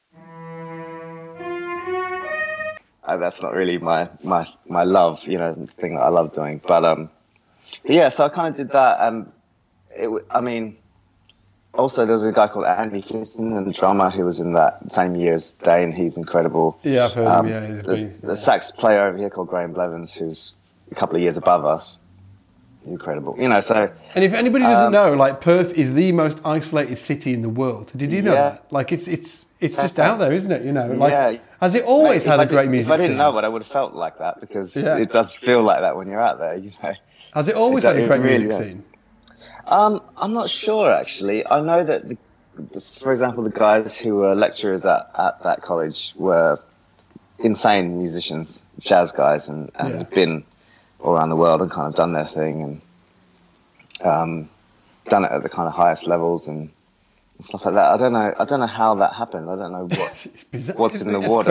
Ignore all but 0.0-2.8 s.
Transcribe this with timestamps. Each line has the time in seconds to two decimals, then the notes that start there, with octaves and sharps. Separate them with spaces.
0.15 E3
1.37 F4
1.83 F#4
2.25 D#5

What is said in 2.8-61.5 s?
uh, that's not really my my my love, you know, thing that I love doing. But um, but yeah, so I kind of did that, and it, I mean, also there was a guy called Andy Finston, the drummer, who was in that same year as Dane. He's incredible. Yeah, I've heard um, him. Yeah, the, the sax player over here called Graeme Blevins, who's a couple of years above us. Incredible. You know, so. And if anybody doesn't um, know, like Perth is the most isolated city in the world. Did you know yeah. that? Like it's it's it's just out there, isn't it? You know, like yeah. has it always had a great music? If I didn't scene? know it, I would have felt like that because yeah. it does feel like that when you're out there. You know. Has it always it, had a great really music scene? Um, I'm not sure actually. I know that, the, the, for example, the guys who were lecturers at, at that college were insane musicians, jazz guys, and, and yeah. been all around the world and kind of done their thing and um, done it at the kind of highest levels and stuff like that. I don't know. I don't know how that happened. I don't know what what's in the water.